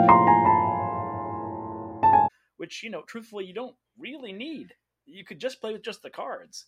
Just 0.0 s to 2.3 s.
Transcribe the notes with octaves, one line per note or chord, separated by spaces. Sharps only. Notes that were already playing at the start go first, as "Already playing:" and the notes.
Already playing: A2 F3 A#3 F5 G5
A#5 C6
G#5 A#5
A5 B5
A5
G#5